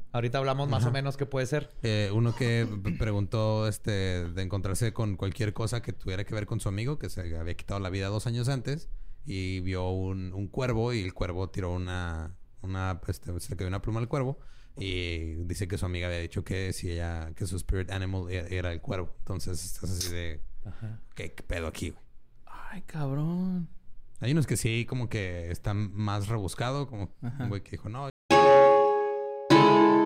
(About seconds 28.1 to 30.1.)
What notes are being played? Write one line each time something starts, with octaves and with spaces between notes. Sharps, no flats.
G#4 C#5 G#5
G#3 E4 A4